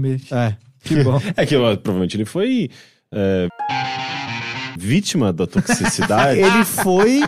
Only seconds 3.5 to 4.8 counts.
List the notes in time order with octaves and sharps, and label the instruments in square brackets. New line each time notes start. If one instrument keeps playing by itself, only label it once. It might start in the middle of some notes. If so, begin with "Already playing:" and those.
Already playing: [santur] A#4 F5
G#5
[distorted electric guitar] C3 [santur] G5
[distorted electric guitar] C3
C3
E3
C#3
A#2
A#2
C3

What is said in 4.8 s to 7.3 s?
vítima da toxicidade. Ele foi,